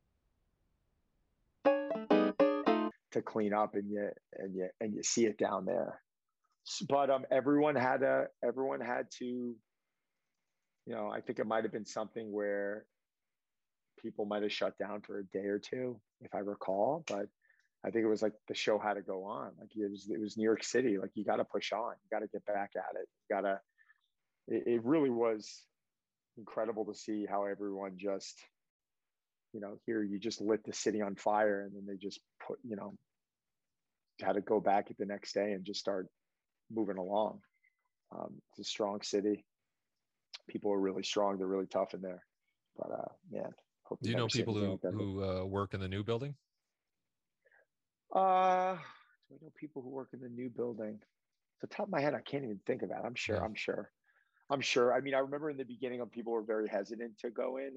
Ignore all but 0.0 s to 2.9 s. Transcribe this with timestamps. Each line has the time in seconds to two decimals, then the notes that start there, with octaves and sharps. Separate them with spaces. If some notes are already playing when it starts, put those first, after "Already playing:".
1.65 D4 C#5 G#5
1.90 A3 E5
2.10 G3 A3 B3 D#4 G#4
2.39 D4 G#4 C#5
2.66 A3 D#4 F4 A4 F5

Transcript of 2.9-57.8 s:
to clean up and yet and yet and you see it down there but um, everyone had a everyone had to, you know, I think it might have been something where people might have shut down for a day or two, if I recall. But I think it was like the show had to go on. Like it was it was New York City. Like you got to push on. You got to get back at it. You got to. It, it really was incredible to see how everyone just, you know, here you just lit the city on fire, and then they just put, you know, had to go back at the next day and just start moving along. Um, it's a strong city. People are really strong. They're really tough in there. But uh, man, do you know people who like who uh, work in the new building? Uh, do I know people who work in the new building? the top of my head, I can't even think of that. I'm sure. Yeah. I'm sure. I'm sure. I mean, I remember in the beginning of people were very hesitant to go in,